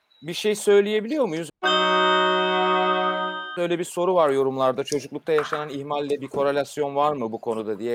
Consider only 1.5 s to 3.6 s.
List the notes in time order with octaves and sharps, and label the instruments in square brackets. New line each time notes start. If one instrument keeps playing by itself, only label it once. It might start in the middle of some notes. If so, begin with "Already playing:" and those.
[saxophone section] F#3 D#4 F#4 [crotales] D#6 G6 G7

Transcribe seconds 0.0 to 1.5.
bir şey söyleyebiliyor muyuz?